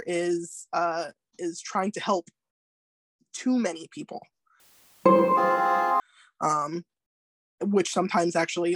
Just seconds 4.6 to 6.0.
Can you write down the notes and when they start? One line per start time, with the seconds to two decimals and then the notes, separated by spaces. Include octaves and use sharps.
5.05 C5
5.36 C4 F4 G#4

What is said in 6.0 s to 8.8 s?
Um, which sometimes actually